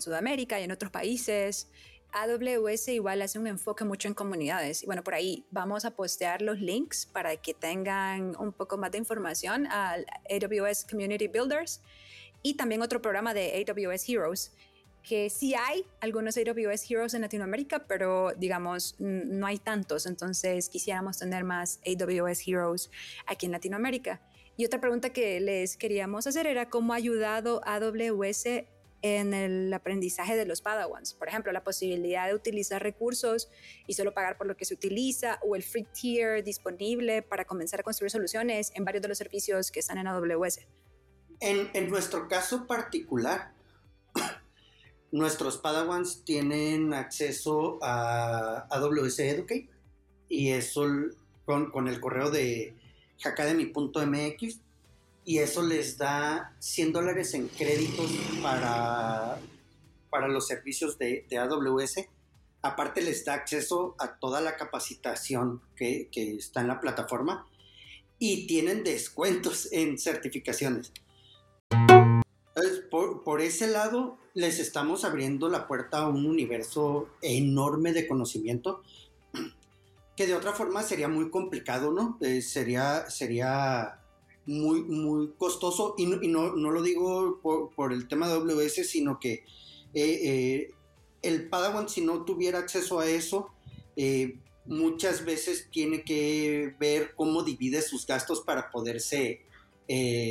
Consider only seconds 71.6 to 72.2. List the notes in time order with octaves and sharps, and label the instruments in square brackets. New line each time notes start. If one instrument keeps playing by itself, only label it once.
[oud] A#2
[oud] A#2 [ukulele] F#4